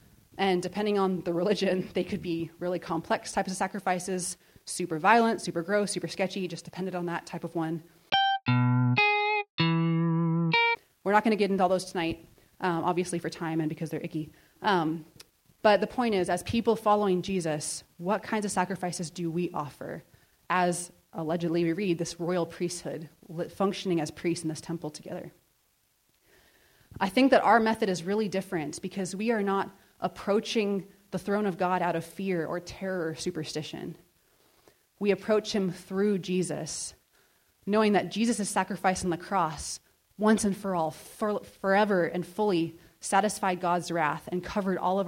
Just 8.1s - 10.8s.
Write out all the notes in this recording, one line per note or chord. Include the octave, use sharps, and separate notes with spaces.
G5
B2
G#4
E3
A#4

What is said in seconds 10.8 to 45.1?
We're not going to get into all those tonight, um, obviously for time and because they're icky. Um, but the point is, as people following Jesus, what kinds of sacrifices do we offer as allegedly we read this royal priesthood functioning as priests in this temple together? I think that our method is really different because we are not approaching the throne of God out of fear or terror or superstition. We approach him through Jesus, knowing that Jesus' sacrifice on the cross, once and for all, for, forever and fully satisfied God's wrath and covered all of